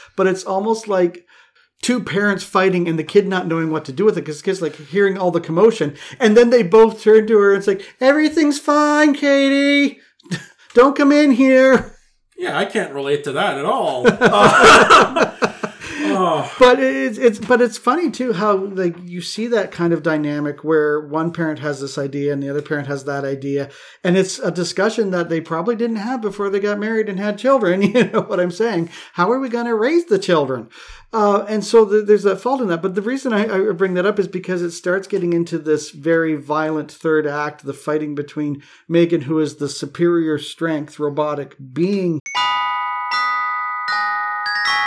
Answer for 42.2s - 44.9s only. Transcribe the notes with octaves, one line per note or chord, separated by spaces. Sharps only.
C#7
G#5 B5 D#6 F#6 B6
A#5 D#6 F#6 B6
G#5 D#6 F#6 A#6
G#6
A#6
G#5 C#6 E6 B6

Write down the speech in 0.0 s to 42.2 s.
but it's almost like two parents fighting and the kid not knowing what to do with it because the kid's like hearing all the commotion and then they both turn to her and it's like everything's fine katie don't come in here Yeah, I can't relate to that at all. oh, but it's it's but it's funny too how like you see that kind of dynamic where one parent has this idea and the other parent has that idea. And it's a discussion that they probably didn't have before they got married and had children you know what i'm saying? How are we going to raise the children? Uh, and so the, there's that fault in that. But the reason I, I bring that up is because it starts getting into this very violent third act the fighting between megan who is the superior strength robotic being